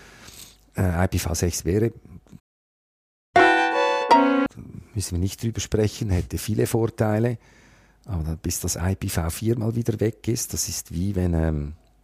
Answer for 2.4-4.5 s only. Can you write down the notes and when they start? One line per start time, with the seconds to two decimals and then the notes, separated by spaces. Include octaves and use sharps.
3.36 E4 F#4 B4 F5 G5 A5
3.72 B4 C#5 A5
4.11 B3 C#4 C5 E5 A#5